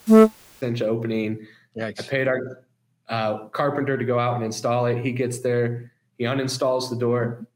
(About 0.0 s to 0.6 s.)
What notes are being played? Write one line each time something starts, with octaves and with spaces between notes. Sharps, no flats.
A3